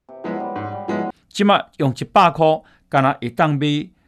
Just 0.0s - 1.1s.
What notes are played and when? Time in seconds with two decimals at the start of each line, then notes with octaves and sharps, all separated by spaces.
0.09 C3
0.24 F3 F#3 G#3 B3 E4
0.40 G3
0.56 G#2
0.72 G3
0.88 F3 F#3 G#3 B3 E4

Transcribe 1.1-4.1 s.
即马用一百块，干那会当买